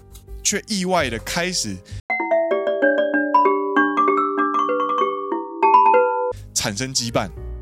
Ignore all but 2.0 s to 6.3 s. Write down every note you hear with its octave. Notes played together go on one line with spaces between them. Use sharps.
F#5
E4
E5
G4 D5
D5
D4 C#5
D5
D4
B5
G4
D4 C#6
D6
G4
E6
D4 D6
D6
C#6
B4
C#6
D6
G4 C#6
E4
G4 A5
B5
A5
B4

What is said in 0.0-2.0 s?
却意外的开始